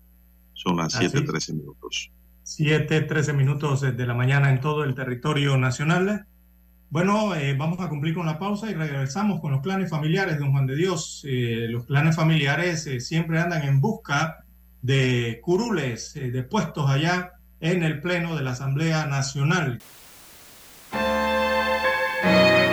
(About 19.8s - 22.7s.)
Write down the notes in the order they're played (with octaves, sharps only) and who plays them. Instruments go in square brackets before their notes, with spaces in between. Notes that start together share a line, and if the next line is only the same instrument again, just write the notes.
[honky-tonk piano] D2 A6 [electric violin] C5 A5
[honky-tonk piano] C6 G#6 C#7
[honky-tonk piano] F#2 B2 E3 [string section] F#3 D#5